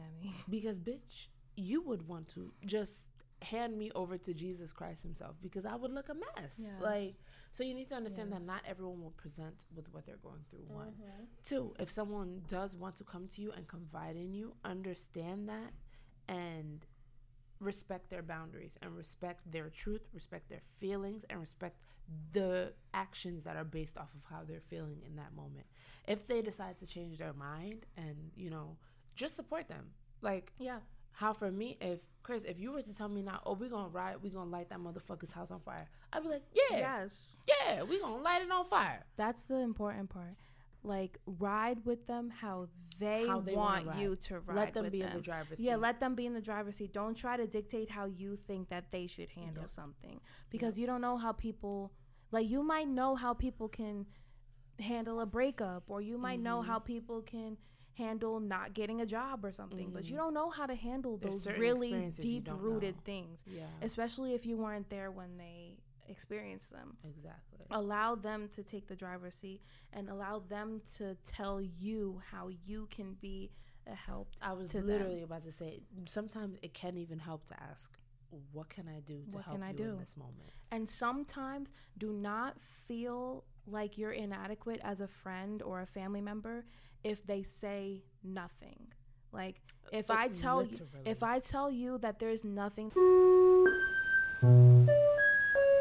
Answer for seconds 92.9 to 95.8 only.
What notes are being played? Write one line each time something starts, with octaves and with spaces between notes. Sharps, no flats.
F#4
G6
B2
D5
G#6
C#5